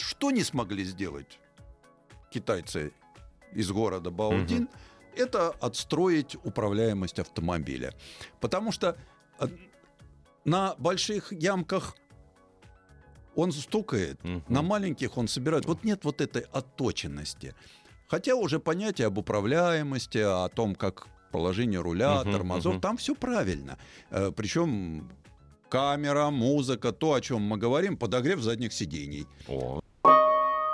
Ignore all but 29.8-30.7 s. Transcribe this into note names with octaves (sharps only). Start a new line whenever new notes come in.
D#5 C#6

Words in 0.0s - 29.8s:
Что не смогли сделать китайцы из города Баодин? Это отстроить управляемость автомобиля. Потому что э, на больших ямках он стукает, Мгм. на маленьких он собирает. Вот нет вот этой отточенности. Хотя уже понятие об управляемости, о том, как положение руля, Мгм, тормозов, мгм. там все правильно. Э, Причем камера, музыка, то, о чем мы говорим, подогрев задних сидений, О.